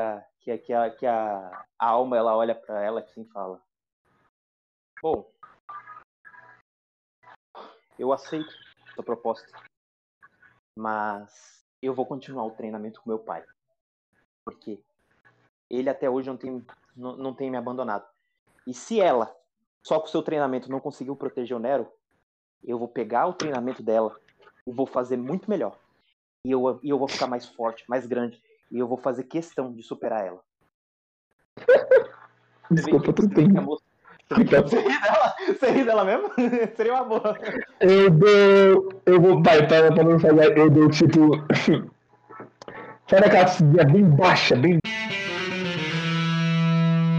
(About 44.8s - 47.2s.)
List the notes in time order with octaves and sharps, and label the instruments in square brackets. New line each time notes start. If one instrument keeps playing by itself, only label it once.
[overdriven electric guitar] A3
G3
F3
F#3
F#3
F3
D#3
E3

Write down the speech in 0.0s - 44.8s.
a, que a, que a, que a, a alma ela olha para ela assim e fala: Bom, eu aceito a proposta, mas eu vou continuar o treinamento com meu pai, porque ele até hoje não tem, não, não tem me abandonado. E se ela, só com o seu treinamento, não conseguiu proteger o Nero, eu vou pegar o treinamento dela e vou fazer muito melhor. E eu, e eu vou ficar mais forte, mais grande. E eu vou fazer questão de superar ela. Desculpa, tudo bem. Você ri dela? Você ri dela mesmo? Seria uma boa. Eu dou. Eu vou. Pai, para, para não falar, eu dou tipo. Sabe aquela subida bem baixa, bem